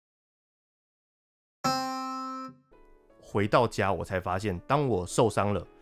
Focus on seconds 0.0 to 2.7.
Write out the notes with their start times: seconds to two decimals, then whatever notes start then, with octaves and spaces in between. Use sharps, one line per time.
1.65 C4